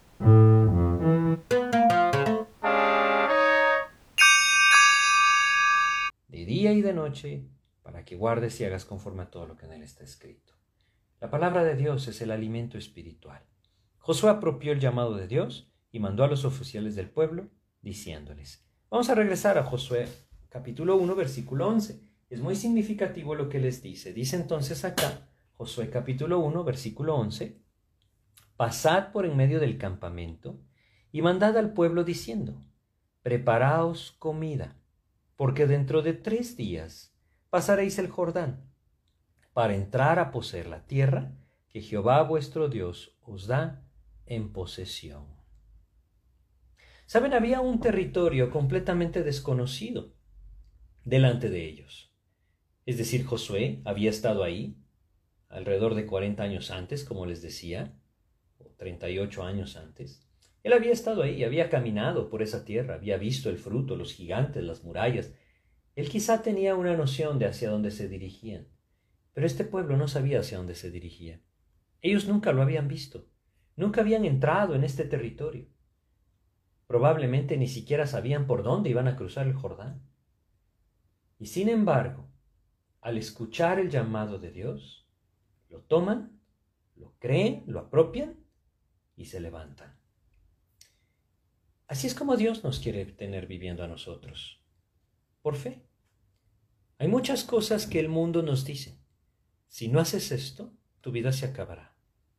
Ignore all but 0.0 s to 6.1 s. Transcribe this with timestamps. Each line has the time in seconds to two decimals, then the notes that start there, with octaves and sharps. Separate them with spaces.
0.21 A2
0.71 F2
1.02 E3
1.51 B3
1.73 A#3
1.90 F3
2.13 C#3
2.26 A3
2.64 G#3 C#4 D4 G4 F5 A5
3.28 D#4 C#5
4.18 D6 G6 C#7 D#7 F7
4.71 D6 G6 G#6 D#7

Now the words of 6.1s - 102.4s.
de día y de noche, para que guardes y hagas conforme a todo lo que en él está escrito. La palabra de Dios es el alimento espiritual. Josué apropió el llamado de Dios y mandó a los oficiales del pueblo diciéndoles. Vamos a regresar a Josué capítulo 1 versículo 11. Es muy significativo lo que les dice. Dice entonces acá, Josué capítulo 1 versículo 11, Pasad por en medio del campamento y mandad al pueblo diciendo, Preparaos comida, porque dentro de tres días pasaréis el Jordán para entrar a poseer la tierra que Jehová vuestro Dios os da en posesión. Saben, había un territorio completamente desconocido delante de ellos. Es decir, Josué había estado ahí alrededor de 40 años antes, como les decía, o 38 años antes. Él había estado ahí, había caminado por esa tierra, había visto el fruto, los gigantes, las murallas. Él quizá tenía una noción de hacia dónde se dirigían. Pero este pueblo no sabía hacia dónde se dirigía. Ellos nunca lo habían visto, nunca habían entrado en este territorio. Probablemente ni siquiera sabían por dónde iban a cruzar el Jordán. Y sin embargo, al escuchar el llamado de Dios, lo toman, lo creen, lo apropian y se levantan. Así es como Dios nos quiere tener viviendo a nosotros, por fe. Hay muchas cosas que el mundo nos dice, si no haces esto, tu vida se acabará.